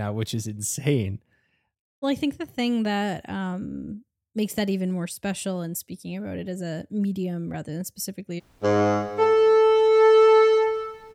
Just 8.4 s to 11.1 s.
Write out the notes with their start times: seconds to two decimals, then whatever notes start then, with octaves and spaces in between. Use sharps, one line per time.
8.63 G#2
9.18 A4